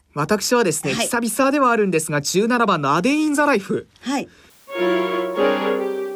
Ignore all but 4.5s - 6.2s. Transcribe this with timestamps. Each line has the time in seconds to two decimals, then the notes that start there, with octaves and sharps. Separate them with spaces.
4.74 F#3 E4 F4 A#4 C#5
5.35 G3 C4 D4 G#4 A#4 C#5
5.78 G4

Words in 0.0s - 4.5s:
私はですね、はい久々ではあるんですが17番のアデイン・ザ・ライフはい。